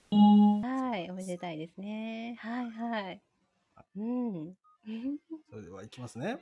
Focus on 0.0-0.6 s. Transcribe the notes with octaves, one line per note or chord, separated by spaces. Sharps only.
G#3